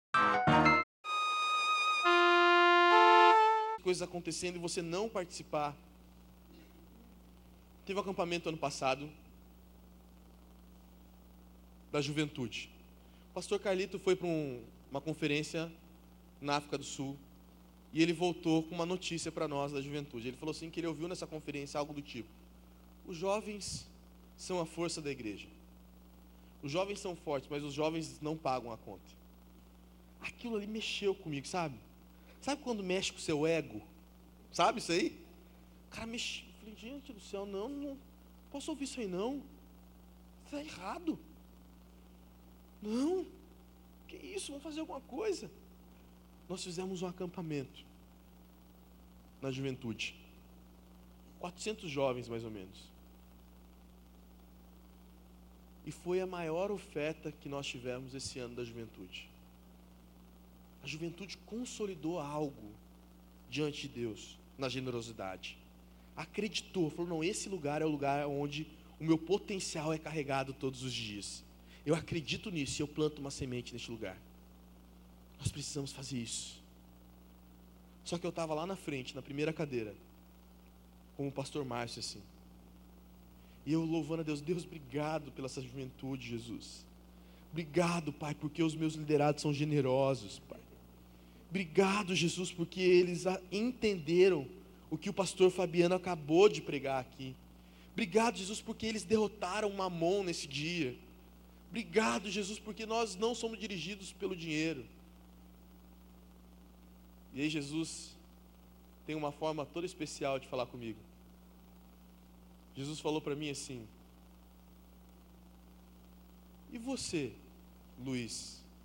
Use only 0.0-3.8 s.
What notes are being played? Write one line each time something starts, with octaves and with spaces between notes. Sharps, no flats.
G2 B2 G#3 D6 E6 G6
F#5
D#2 D4 D#4 F4
E6 C7
D#6
F4
A4